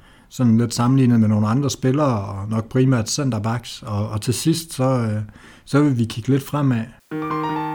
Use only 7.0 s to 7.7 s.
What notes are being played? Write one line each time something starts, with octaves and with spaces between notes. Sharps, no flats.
D#3
D6
D#3 C6
A#5
D#3
A5